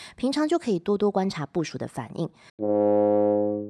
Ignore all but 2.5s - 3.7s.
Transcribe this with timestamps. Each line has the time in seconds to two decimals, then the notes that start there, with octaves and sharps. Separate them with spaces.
2.61 G#2